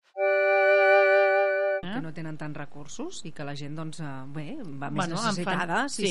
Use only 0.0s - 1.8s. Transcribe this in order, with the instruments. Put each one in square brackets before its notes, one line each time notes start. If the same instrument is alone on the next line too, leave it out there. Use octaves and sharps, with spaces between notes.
[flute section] G4 D5 G5 F#6